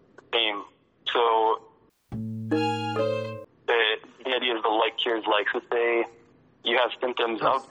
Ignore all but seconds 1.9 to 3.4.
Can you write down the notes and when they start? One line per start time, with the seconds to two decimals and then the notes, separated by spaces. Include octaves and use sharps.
2.12 A2
2.51 D#4 A#4 G#5 F6
2.96 A4 C5 C#5